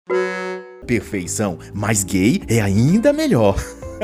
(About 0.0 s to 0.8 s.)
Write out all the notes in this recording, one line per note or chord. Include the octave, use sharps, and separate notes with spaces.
F#3 F#4 B4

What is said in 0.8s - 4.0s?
perfeição, mas gay é ainda melhor.